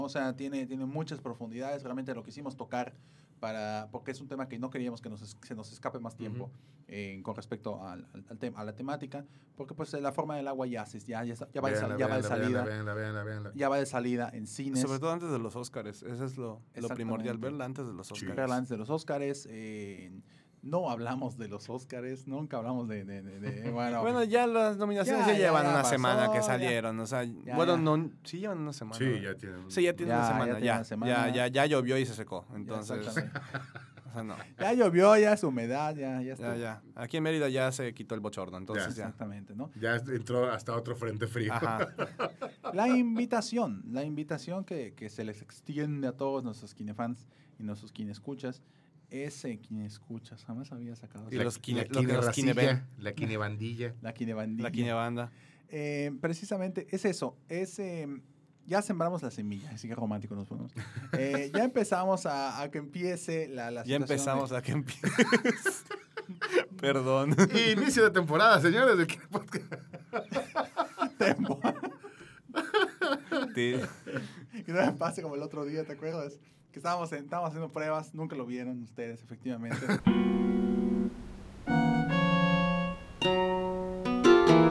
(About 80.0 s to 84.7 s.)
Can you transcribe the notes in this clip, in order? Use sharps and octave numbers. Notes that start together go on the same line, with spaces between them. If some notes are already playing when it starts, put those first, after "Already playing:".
G3 A#3 B3 D#4 F4 F#4
D#3 E3 A#3 C#4 F#5
F3 C#5
F#3 A#5
B3
F4 G4 A4 C5
E3 A#3 G#4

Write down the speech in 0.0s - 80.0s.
O sea, tiene, tiene muchas profundidades, realmente lo quisimos tocar para, porque es un tema que no queríamos que nos, es- se nos escape más tiempo eh, con respecto al, al- al tema, a la temática, porque pues la forma del agua ya, se- ya, ya, ya va, de, Véanla, ya va de salida, véanla, véanla, véanla, véanla. ya va de salida en cines. Sobre todo antes de los Oscars. Eso es lo, lo primordial, verla antes de los Sí. Oscars. Verla antes de los Óscares. eh, no hablamos de los Óscares, nunca hablamos de... de- de- de- bueno, Bueno, ya las nominaciones ya, Ya, ya, llevan ya una pasó, semana que ya. salieron. O sea, Ya, bueno, ya. no, sí llevan una semana. Sí, ya tienen. Sí, ya tiene Ya, una ya semana. tiene Ya, una semana. ya, ya, ya llovió y se secó. ya, Entonces, o sea, no. ya llovió, ya es humedad, ya, ya ya. Aquí en Mérida ya se quitó el bochorno. Entonces, ya. Exactamente, ¿no? Ya entró hasta otro frente frío. Ajá. La invitación, la invitación que, que se les extiende a todos nuestros kinefans y nuestros kinescuchas es eh, kinescuchas, jamás había sacado Y los kine- la que los kineven. la kinebandilla. la kinebandilla. La quinebanda. Eh, precisamente es eso, es... eh, ya sembramos la semilla, así que romántico nos ponemos. Eh, ya empezamos a, a que empiece la, la Ya situación de- empezamos a que empiece. Perdón. Inicio de temporada, señores. del Podcast. tempo. Sí. Que no me pase como el otro día, ¿te acuerdas? Que estábamos, en- estábamos haciendo pruebas, nunca lo vieron ustedes, efectivamente.